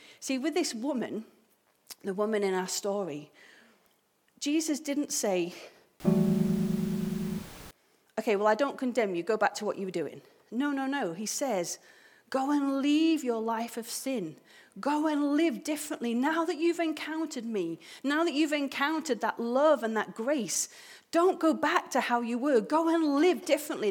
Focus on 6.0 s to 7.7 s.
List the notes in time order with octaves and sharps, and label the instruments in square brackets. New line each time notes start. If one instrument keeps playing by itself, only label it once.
[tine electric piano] E3 F3 G3 A3 F#4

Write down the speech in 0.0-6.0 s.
See, with this woman, the woman in our story, Jesus didn't say,